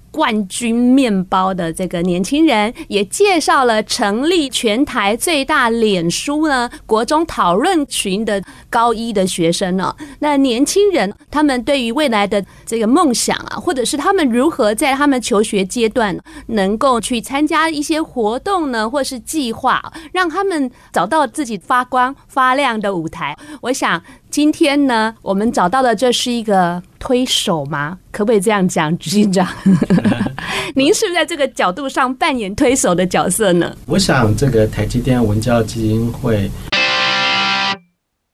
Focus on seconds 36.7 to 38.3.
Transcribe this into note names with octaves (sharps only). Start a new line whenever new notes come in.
G3 C5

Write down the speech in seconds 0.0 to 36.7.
冠军面包的这个年轻人，也介绍了成立全台最大脸书呢国中讨论群的高一的学生呢。那年轻人他们对于未来的这个梦想啊，或者是他们如何在他们求学阶段能够去参加一些活动呢，或是计划，让他们找到自己发光发亮的舞台。我想。今天呢，我们找到的这是一个推手吗？可不可以这样讲，执行长？您是不是在这个角度上扮演推手的角色呢？我想，这个台积电文教基金会